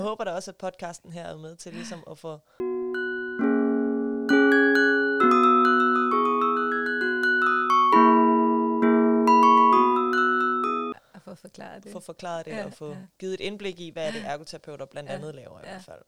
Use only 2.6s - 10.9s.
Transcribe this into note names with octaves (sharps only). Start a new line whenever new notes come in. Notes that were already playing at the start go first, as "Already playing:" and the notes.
Already playing: B3 F#4
F#6
A#3 C#4 G#4
C#4 G#4 F#6
G#6
F#6
B3 F#4 E6
D#6
E6
F#6
E6
D#6
B3 E4 G#4 C#6
D#6
E6
F#6
G#6
F#6
B3 F#4 F#6
F#6
E6
D#6
C#6
A#3 E4 G#4 B5
A#3 E4 G#4
B5
C#6
B5
B3 F#4 D#6
E6
F#6
E6
E6
B3 E4 G#4 D#6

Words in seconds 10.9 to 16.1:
at få forklaret det, få forklaret det ja. og få ja. givet et indblik i, hvad det ergoterapeuter blandt ja. andet laver i ja. hvert fald.